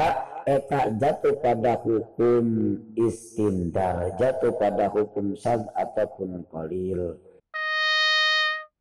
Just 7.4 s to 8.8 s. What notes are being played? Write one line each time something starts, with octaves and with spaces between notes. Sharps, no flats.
D#5